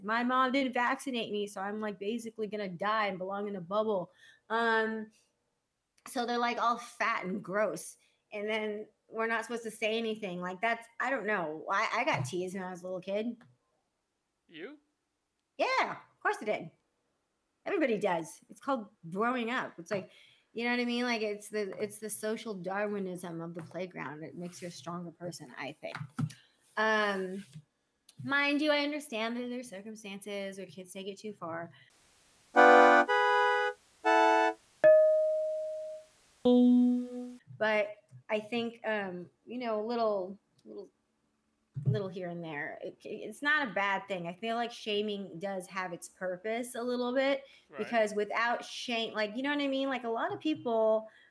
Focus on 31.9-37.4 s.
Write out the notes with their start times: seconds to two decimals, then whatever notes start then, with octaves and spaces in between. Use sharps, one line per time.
32.56 B3 D4 F4 B4 F#5 G5
33.09 G#4 B4 B5
34.05 E4 A4 F#5 A5
34.84 D#5
36.45 B3